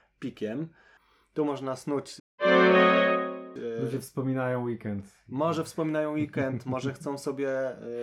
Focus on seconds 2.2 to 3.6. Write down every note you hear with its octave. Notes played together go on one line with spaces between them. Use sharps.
F#3 A3 C4 C5 D5
C#5 D#5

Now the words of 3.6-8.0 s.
E, Ludzie wspominają weekend. Może wspominają weekend, może chcą sobie e,